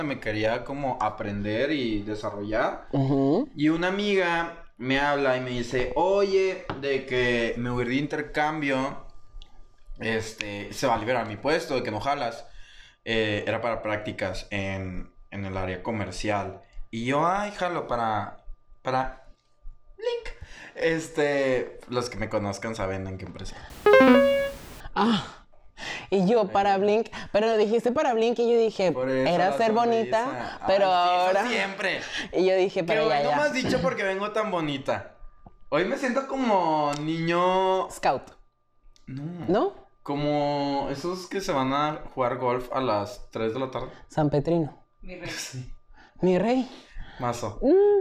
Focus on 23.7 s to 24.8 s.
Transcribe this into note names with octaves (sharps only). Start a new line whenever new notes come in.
G#4
C5
C4
B3
C#5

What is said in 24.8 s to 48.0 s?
Ah. Y yo para Blink, pero lo dijiste para Blink y yo dije, Por eso era ser sonrisa. bonita, pero sí, ahora... siempre. Y yo dije, pero Pero no me has dicho porque vengo tan bonita. Hoy me siento como niño. Scout, No. ¿no? Como esos que se van a jugar golf a las 3 de la tarde. San Petrino. Mi rey. Mi rey. Mazo. Mm.